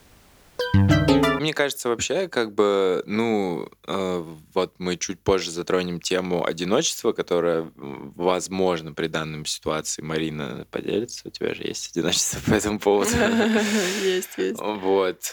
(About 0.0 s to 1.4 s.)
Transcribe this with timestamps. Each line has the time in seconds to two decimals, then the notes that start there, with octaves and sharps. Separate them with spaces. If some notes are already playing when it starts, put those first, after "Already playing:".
0.59 B4 G6
0.74 G2
0.88 C#2 D#3 D4 E5 G6 B6
1.08 C4 C#4 G#4 A4
1.23 E5 B5 D6 F6 A6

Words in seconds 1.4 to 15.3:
мне кажется, вообще, как бы, ну, э, вот мы чуть позже затронем тему одиночества, которая, м, возможно, при данной ситуации Марина поделится. У тебя же есть одиночество по этому поводу. Есть, есть. Вот.